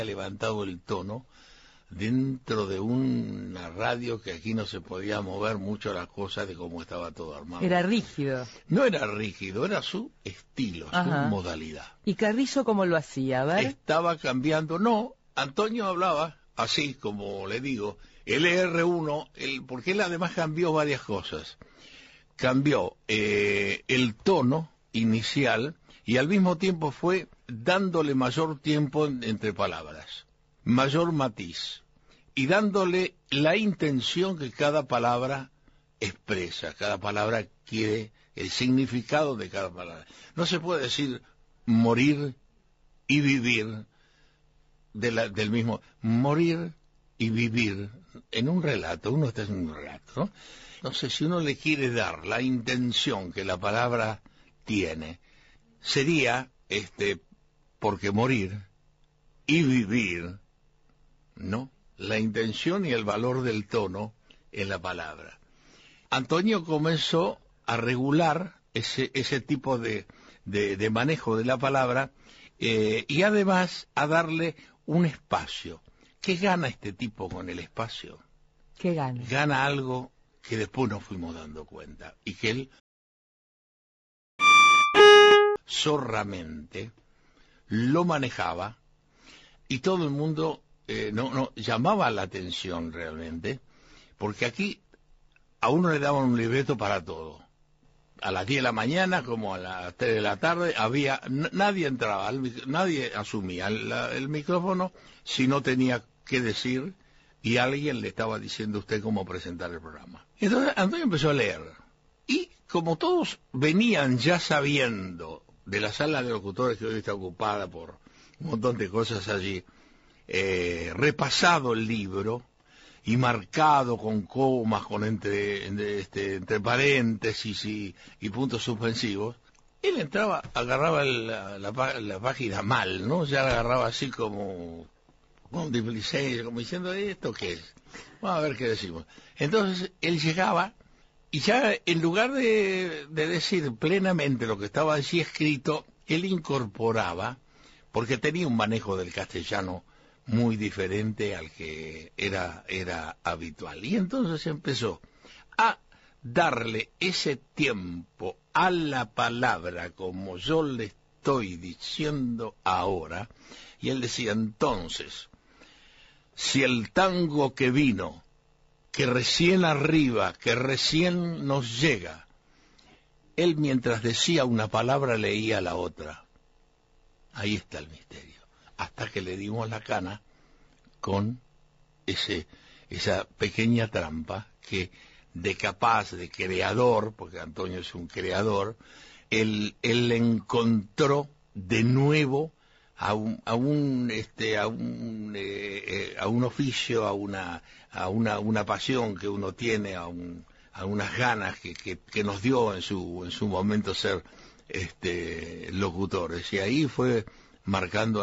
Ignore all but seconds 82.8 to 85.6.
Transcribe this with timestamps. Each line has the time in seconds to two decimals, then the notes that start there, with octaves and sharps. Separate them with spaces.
84.42 D6
84.96 G#4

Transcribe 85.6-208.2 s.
zorramente lo manejaba y todo el mundo eh, no, no llamaba la atención realmente porque aquí a uno le daban un libreto para todo. A las 10 de la mañana como a las 3 de la tarde había nadie entraba nadie asumía el, micrófono si no tenía que decir y alguien le estaba diciendo a usted cómo presentar el programa. Entonces Antonio empezó a leer y como todos venían ya sabiendo de la sala de locutores que hoy está ocupada por un montón de cosas allí eh, repasado el libro y marcado con comas, con entre, este, entre paréntesis y, y, puntos suspensivos, él entraba, agarraba la, la, página mal, ¿no? Ya la agarraba así como, como displicente, como diciendo, ¿esto qué es? Vamos a ver qué decimos. Entonces, él llegaba y ya en lugar de, de decir plenamente lo que estaba allí escrito, él incorporaba, porque tenía un manejo del castellano muy diferente al que era, era habitual. Y entonces empezó a darle ese tiempo a la palabra como yo le estoy diciendo ahora, y él decía entonces, si el tango que vino, que recién arriba, que recién nos llega, él mientras decía una palabra leía la otra. Ahí está el misterio hasta que le dimos la cana con ese, esa pequeña trampa que de capaz, de creador, porque Antonio es un creador, él, él encontró de nuevo a un, a un, este, a un, eh, eh, a un oficio, a una, a una, una pasión que uno tiene, a un, a unas ganas que, que, que nos dio en su, en su momento ser, este, locutores. Y ahí fue, marcando